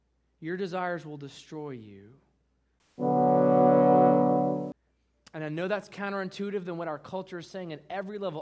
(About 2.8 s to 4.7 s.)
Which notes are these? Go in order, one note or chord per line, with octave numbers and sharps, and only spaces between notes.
B2 D3 F#3 B3